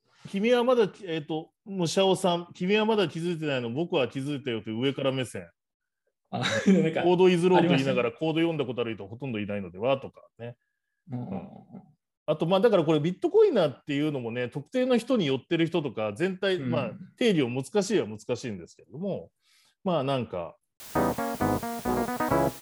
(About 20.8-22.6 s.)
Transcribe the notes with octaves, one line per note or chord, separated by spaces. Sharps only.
E2 C#3 G3 B3 D#4
A#3 C#4
G#1 G#2 E3 B3
A#3
B1 B2 G#3 B3
A#3
B3
B3 D#4
C#2 C#3 E3 C#4 E4